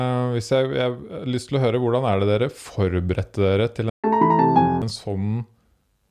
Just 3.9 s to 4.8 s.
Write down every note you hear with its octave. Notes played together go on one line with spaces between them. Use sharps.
A3 A5
A#5
E3 B5
A#5
C3 A5
F2 G#5